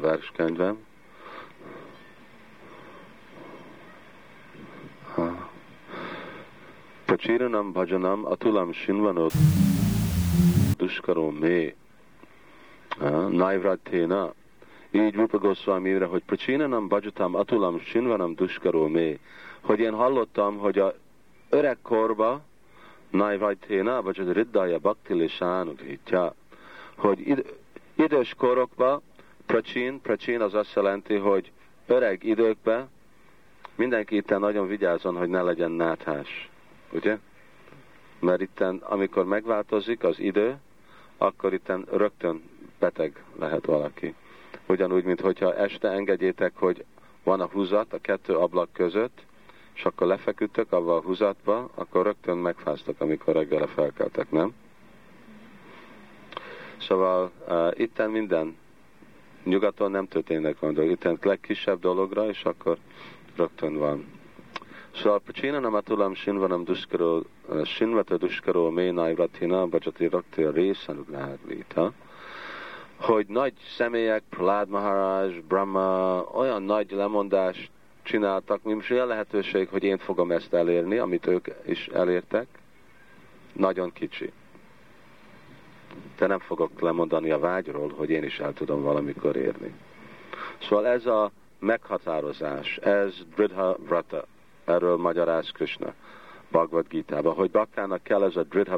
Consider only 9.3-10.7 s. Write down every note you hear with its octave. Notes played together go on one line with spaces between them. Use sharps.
F#2 D3 D#3
E3 G3 C#4
A1 G2
F2
F2 E3 F3
G2 C#3 G#3 C#4